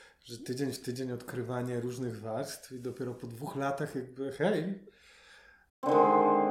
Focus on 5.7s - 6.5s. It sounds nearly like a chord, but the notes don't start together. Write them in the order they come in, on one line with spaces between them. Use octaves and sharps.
C4 D3 D#3 G#3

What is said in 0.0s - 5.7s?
że tydzień w tydzień odkrywanie różnych warstw i dopiero po dwóch latach jakby hej,